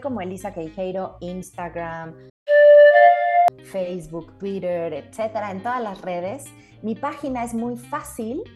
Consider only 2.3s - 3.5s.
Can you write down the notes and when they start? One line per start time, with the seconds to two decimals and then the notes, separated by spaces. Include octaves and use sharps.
2.48 D5
2.92 F5